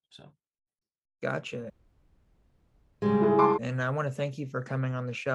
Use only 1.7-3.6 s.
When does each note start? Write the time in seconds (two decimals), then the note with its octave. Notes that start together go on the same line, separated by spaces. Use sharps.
3.02 C#3 G3 G#3
3.21 E4 G#4
3.39 A5 C6 D6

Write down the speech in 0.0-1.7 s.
So, gotcha.